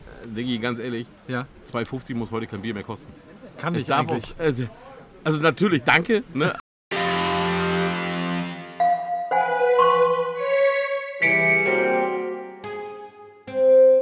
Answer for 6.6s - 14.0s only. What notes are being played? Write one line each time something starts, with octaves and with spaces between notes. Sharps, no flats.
F2 G4 F5
F5
B4 C5 F#5 G#5
C6 C#6
C#5 B6 C#7
E3 G3 G#4 B6 C#7 D7
A#3 C4 F#4
G#4
C4